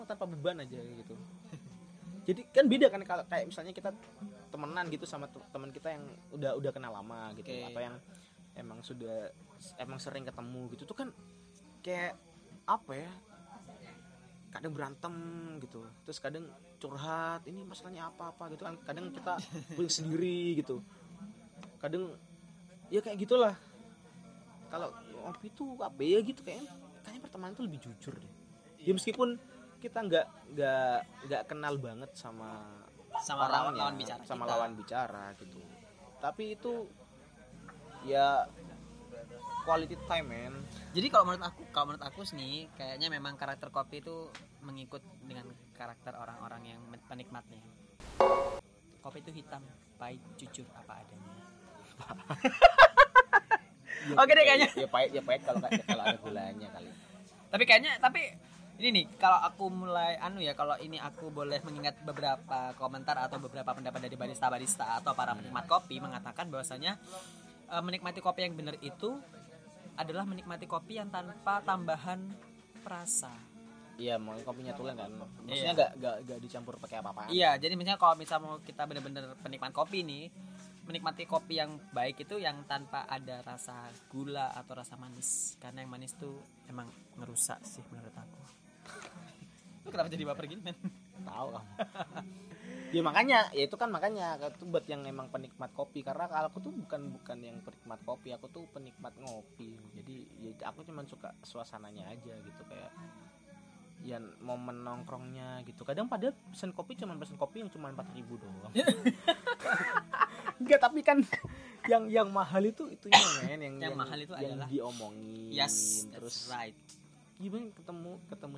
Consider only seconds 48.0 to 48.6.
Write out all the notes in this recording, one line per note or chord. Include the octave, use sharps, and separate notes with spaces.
C#5